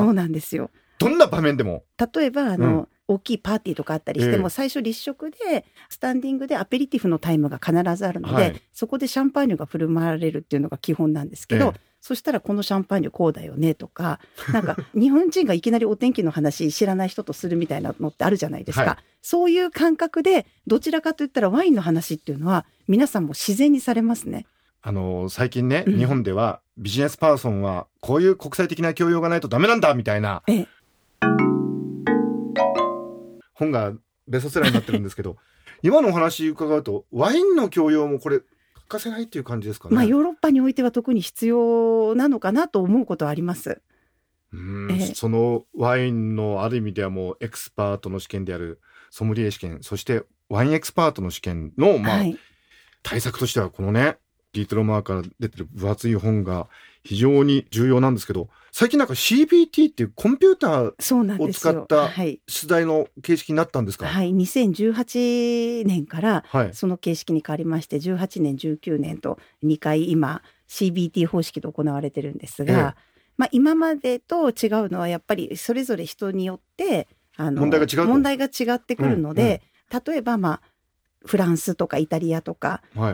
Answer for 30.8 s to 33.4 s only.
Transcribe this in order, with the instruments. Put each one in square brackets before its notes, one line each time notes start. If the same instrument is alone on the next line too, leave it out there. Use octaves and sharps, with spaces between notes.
[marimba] C#3 G3 A3 E4 G#4
C4 D4 F#4
A3 B3 D4 F4 A4 A#4
C#5 D#5 E5 F#5 A#5 B5
F4 D5 D#5 C6